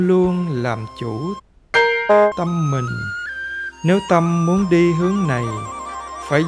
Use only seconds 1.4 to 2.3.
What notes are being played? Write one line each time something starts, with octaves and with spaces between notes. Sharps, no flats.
A#4 G6 C7
G#3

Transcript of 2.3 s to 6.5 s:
tâm mình. Nếu tâm muốn đi hướng này, phải